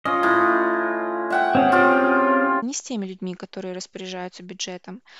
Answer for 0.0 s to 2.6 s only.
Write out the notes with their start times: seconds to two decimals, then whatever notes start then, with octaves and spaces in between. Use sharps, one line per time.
0.05 C#4 F4 D#5
0.23 A2
1.30 E5 F#5 G5
1.55 C4 C#4 G#4
1.72 F4 G4 G5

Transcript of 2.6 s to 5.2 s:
не с теми людьми, которые распоряжаются бюджетом.